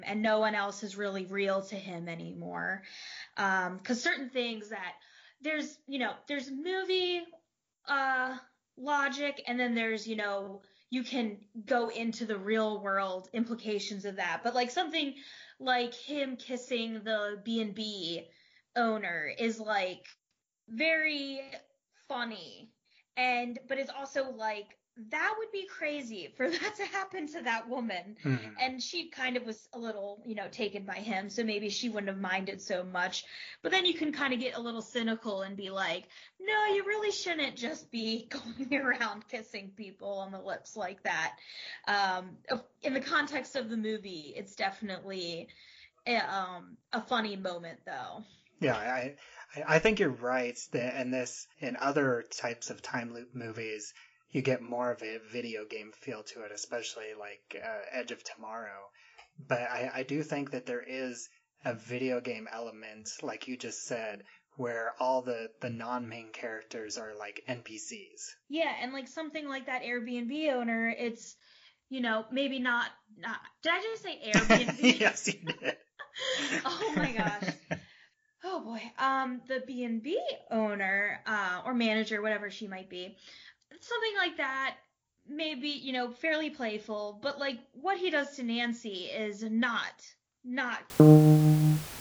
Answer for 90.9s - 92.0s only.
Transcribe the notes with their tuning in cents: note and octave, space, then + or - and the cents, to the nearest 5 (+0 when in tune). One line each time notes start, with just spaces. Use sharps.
D#3 -25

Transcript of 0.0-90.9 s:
and no one else is really real to him anymore. Um cuz certain things that there's, you know, there's movie uh logic and then there's, you know, you can go into the real world implications of that. But like something like him kissing the B&B owner is like very funny. And but it's also like that would be crazy for that to happen to that woman. Mm-hmm. And she kind of was a little, you know, taken by him, so maybe she wouldn't have minded so much. But then you can kind of get a little cynical and be like, no, you really shouldn't just be going around kissing people on the lips like that. Um, in the context of the movie, it's definitely a, um, a funny moment, though. Yeah, I I think you're right. That and this in other types of time loop movies, you get more of a video game feel to it, especially like uh, Edge of Tomorrow. But I, I do think that there is a video game element, like you just said, where all the, the non main characters are like NPCs. Yeah, and like something like that Airbnb owner, it's you know maybe not not. Did I just say Airbnb? yes, you did. oh my gosh. Oh boy. Um, the B and B owner uh, or manager, whatever she might be, something like that maybe you know fairly playful but like what he does to nancy is not not